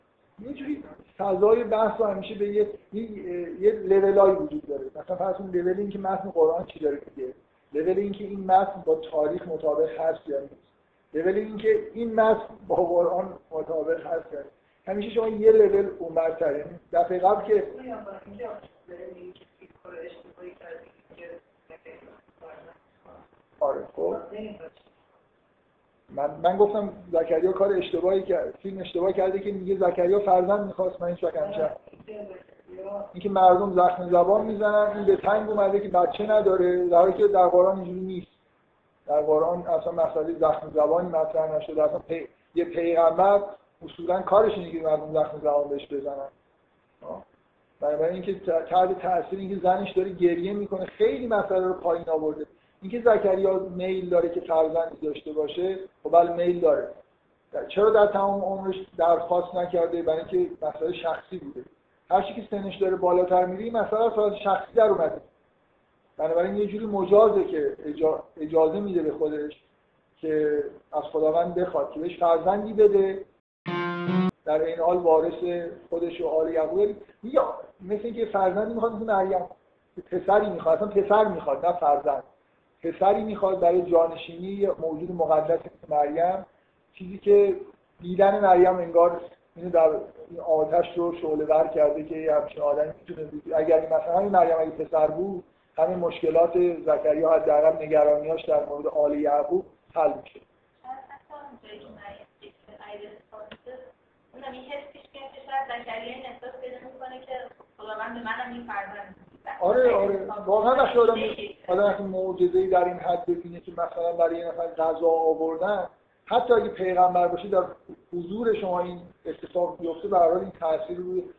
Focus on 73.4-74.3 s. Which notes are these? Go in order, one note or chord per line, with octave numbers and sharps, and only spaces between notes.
F3
F#3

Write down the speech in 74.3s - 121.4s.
در این حال وارث خودش و آل یعقوب. میگه مثل اینکه فرزندی می‌خواد مثل مریم پسری می‌خواد اصلا پسر می‌خواد نه فرزند. پسری می‌خواد برای جانشینی موجود مقدس مریم چیزی که دیدن مریم انگار اینو در این آتش رو شعله بر کرده که یه همچین آدمی می‌تونه اگر این مثلا همین مریم اگه پسر بود همین مشکلات زکریا حداقل نگرانیاش در مورد آل یعقوب حل میشه. اونم این حسش که شاید زکریا این احساس پیدا می‌کنه که خداوند به منم این فرزند آره آره. واقعا وقتی آدم آدم معجزه‌ای در این حد ببینه که مثلا برای یه نفر غذا آوردن حتی اگه پیغمبر باشه در حضور شما این اتفاق بیفته به این تاثیر روی